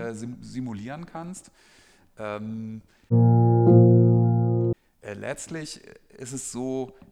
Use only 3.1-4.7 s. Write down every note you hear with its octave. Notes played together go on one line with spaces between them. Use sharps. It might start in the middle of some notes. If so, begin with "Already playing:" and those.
Already playing: A#2 F3
A#2 F3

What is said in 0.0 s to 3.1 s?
äh, simulieren kannst. Ähm,